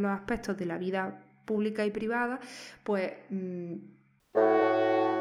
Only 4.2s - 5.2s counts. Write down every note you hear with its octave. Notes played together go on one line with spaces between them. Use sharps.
A2 F#4
A2